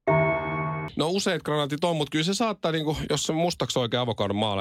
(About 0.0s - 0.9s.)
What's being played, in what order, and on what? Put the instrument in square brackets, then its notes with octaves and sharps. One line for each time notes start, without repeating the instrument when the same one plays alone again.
[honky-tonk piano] F#1 D#2 [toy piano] E4 E5 [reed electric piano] G4 [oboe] C#6